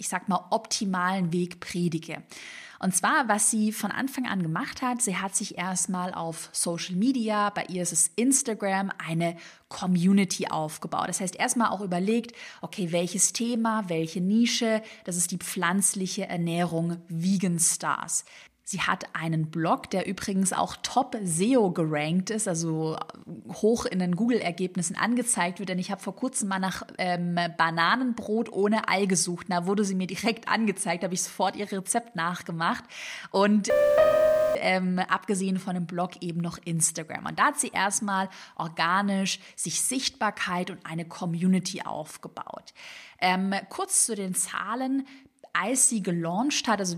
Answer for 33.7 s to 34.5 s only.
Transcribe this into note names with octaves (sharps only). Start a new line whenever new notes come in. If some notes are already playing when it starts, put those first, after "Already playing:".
Already playing: C5 D5
D#5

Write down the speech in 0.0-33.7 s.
ich sag mal, optimalen Weg predige. Und zwar, was sie von Anfang an gemacht hat, sie hat sich erstmal auf Social Media, bei ihr ist es Instagram, eine Community aufgebaut. Das heißt, erstmal auch überlegt, okay, welches Thema, welche Nische, das ist die pflanzliche Ernährung Vegan Stars. Sie hat einen Blog, der übrigens auch top SEO gerankt ist, also hoch in den Google-Ergebnissen angezeigt wird. Denn ich habe vor kurzem mal nach ähm, Bananenbrot ohne Ei gesucht. Da wurde sie mir direkt angezeigt, habe ich sofort ihr Rezept nachgemacht. Und